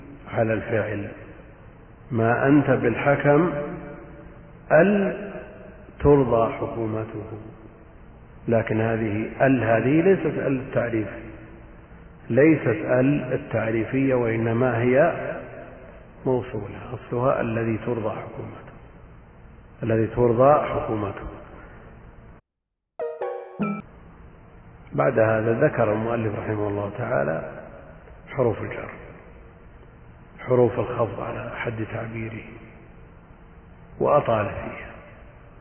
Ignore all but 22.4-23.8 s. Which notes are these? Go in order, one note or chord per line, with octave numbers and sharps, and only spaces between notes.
A#4 D#5
F#4 B4 C#5 G5
E3 G3 G#3 E6 D7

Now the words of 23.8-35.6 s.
بعد هذا ذكر المؤلف رحمه الله تعالى حروف الجر. حروف الخفض على حد تعبيره وأطال فيها